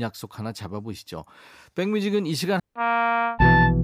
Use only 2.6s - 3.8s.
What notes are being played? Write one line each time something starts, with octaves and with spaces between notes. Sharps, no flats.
A#3
A#1 B2 E3 A5